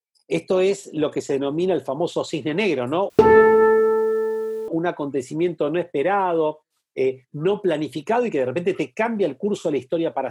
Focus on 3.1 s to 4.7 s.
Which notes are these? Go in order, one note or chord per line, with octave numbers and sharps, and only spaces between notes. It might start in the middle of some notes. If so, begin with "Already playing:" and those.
A4